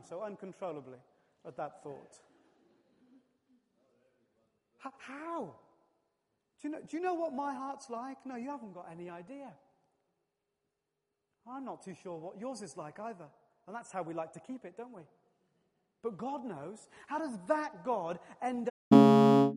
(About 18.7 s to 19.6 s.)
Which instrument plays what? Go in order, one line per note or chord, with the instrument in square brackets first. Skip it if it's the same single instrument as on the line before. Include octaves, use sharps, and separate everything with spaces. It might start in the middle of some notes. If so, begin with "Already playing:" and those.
[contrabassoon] C#3 [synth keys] A3 C#4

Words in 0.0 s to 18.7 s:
so uncontrollably at that thought. How? Do you, know, do you know what my heart's like? No, you haven't got any idea. I'm not too sure what yours is like either. And that's how we like to keep it, don't we? But God knows. How does that God end